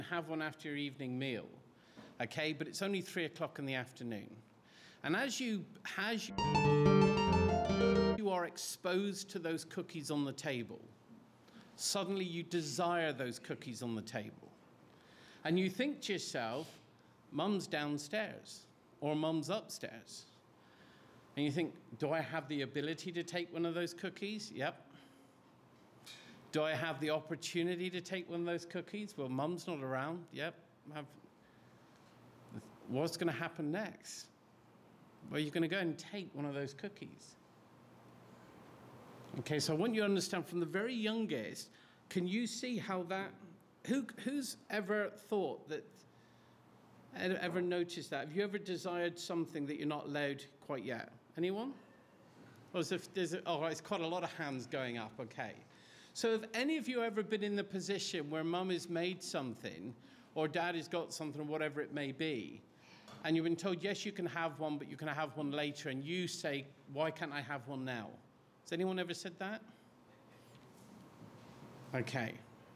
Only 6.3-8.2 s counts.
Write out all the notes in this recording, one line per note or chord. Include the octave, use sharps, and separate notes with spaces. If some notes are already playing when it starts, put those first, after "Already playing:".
Already playing: G2
A#5
D3
A5
D3
A5
G3
A5
G3
A#5
F2
A5
E2 F5
G3 D5
A#4
E2
A#4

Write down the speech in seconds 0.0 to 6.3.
have one after your evening meal, okay, but it's only three o'clock in the afternoon. And as you, as